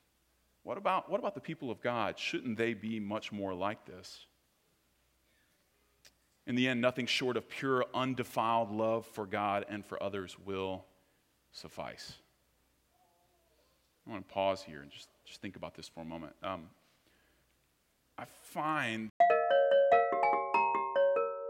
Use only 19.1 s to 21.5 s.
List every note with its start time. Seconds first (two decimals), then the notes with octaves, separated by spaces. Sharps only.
19.20 F5
19.30 A#4 D#5
19.51 C#5
19.71 C#5
19.92 A#4 F5
20.12 G4
20.23 G#5
20.33 G4
20.54 G4 A#5
20.75 G4
20.96 C#5
21.16 A#4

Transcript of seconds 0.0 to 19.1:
What about, what about the people of God? Shouldn't they be much more like this? In the end, nothing short of pure, undefiled love for God and for others will suffice. I want to pause here and just, just think about this for a moment. Um, I find